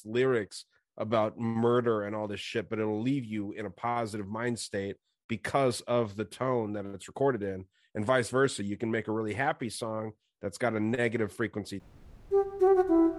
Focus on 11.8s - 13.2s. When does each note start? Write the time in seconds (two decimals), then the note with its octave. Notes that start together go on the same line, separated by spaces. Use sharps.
12.31 G4
12.60 F#4
12.67 G4
12.76 F#4
12.88 E4